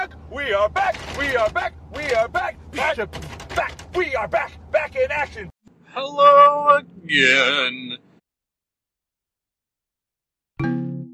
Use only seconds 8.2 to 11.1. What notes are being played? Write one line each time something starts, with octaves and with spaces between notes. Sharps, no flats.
C#3 F3 B3 E4